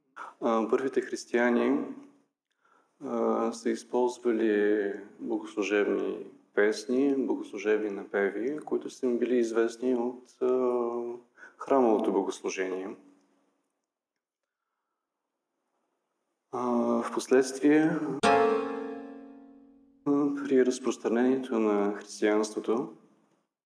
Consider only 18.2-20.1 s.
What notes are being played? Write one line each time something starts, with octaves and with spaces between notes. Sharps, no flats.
A#3 C4 C#4 A4 G#5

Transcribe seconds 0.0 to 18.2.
първите християни са използвали богослужебни песни, богослужебни напеви, които са им били известни от храмовото богослужение. В последствие,